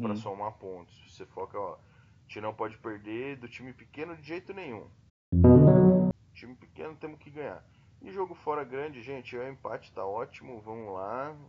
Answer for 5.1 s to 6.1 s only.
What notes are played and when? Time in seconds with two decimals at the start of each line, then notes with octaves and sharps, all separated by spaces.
5.32 F2
5.44 B2
5.56 D3
5.67 F#3